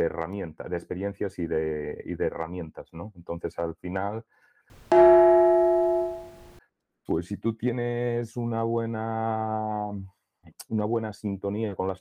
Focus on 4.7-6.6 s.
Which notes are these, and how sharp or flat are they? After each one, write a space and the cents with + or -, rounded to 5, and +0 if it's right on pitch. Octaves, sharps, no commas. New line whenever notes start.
F4 +30 E5 +0 G#5 +30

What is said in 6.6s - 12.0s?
pues si tú tienes una buena una buena sintonía con las